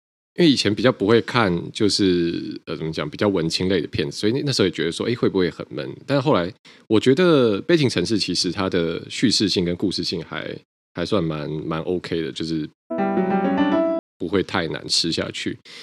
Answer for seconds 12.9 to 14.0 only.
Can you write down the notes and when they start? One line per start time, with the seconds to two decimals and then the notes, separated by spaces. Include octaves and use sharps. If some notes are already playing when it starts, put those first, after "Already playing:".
Already playing: B3 E4
12.98 G3
13.17 F#3
13.30 G3
13.44 C#4
13.57 D4
13.72 E4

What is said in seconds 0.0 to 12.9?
因为以前比较不会看，就是呃怎么讲比较文青类的片子，所以那时候也觉得说，哎，会不会很闷？但是后来我觉得《背景城市》其实它的叙事性跟故事性还 还算蛮蛮 OK 的，就是。